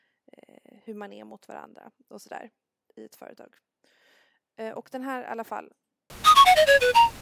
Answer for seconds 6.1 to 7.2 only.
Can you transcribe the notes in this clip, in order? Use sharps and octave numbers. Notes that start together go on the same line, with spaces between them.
D#6
C#6
F#5
D#5
C#5
B4
A#5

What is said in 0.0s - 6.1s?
eh, hur man är mot varandra och sådär i ett företag. Eh, och den här i alla fall